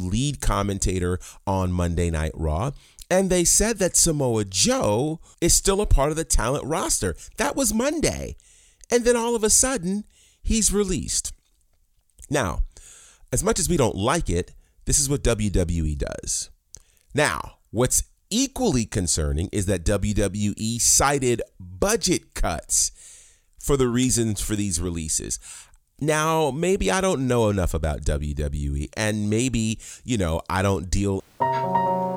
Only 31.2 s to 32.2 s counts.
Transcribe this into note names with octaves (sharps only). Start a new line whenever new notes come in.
C3 A#5
F#3
A#5
F#3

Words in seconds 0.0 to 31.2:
lead commentator on Monday Night Raw. And they said that Samoa Joe is still a part of the talent roster. That was Monday. And then all of a sudden, he's released. Now, as much as we don't like it, this is what WWE does. Now, what's equally concerning is that WWE cited budget cuts for the reasons for these releases. Now, maybe I don't know enough about WWE, and maybe, you know, I don't deal